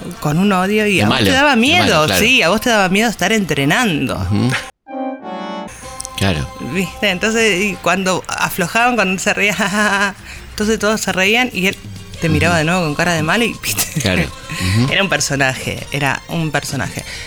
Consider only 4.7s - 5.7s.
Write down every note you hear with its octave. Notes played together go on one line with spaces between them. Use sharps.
C4 C#4 D#4 G5
A2 F#3 G3 C#4 D4 F#4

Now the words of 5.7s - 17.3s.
Claro. ¿Viste? Entonces, y cuando aflojaban, cuando se reía, entonces todos se reían y él te miraba de nuevo con cara de malo y ¿viste? Claro. Era un personaje, era un personaje.